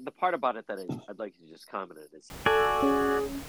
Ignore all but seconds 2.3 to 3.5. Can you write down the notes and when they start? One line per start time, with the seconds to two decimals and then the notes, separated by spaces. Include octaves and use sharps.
2.46 F#4 A4 D5 G#5 E6
2.82 C#4 G#4